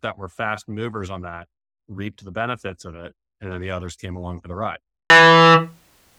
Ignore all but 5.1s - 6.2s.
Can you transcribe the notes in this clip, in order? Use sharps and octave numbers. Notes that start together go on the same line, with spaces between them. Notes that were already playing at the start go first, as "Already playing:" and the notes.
Already playing: E3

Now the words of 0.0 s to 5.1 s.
that were fast movers on that reaped the benefits of it. And then the others came along for the ride.